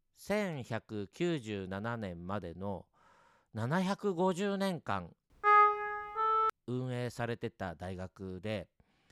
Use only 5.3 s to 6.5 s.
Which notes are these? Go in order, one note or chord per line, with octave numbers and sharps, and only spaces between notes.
G#4
A4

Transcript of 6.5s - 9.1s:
運営されてた大学で